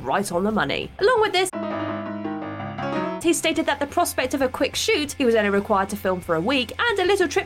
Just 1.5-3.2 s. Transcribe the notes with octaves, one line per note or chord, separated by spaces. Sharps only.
G#2 E4
D#4
G#1 E4
D#4
G#2 E4
G#2
D#3
G#1
C#2
C#2 C#4
F#3 D#4
E4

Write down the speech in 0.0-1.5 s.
right on the money. Along with this,